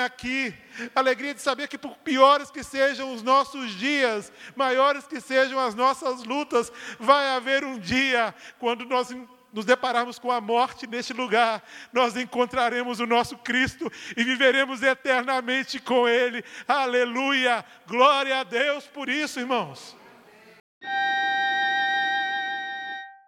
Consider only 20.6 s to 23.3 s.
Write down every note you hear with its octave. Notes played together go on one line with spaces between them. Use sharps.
G5 A#6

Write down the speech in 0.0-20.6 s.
aqui. A alegria de saber que, por piores que sejam os nossos dias, maiores que sejam as nossas lutas, vai haver um dia quando nós nos depararmos com a morte neste lugar, nós encontraremos o nosso Cristo e viveremos eternamente com Ele. Aleluia! Glória a Deus por isso, irmãos.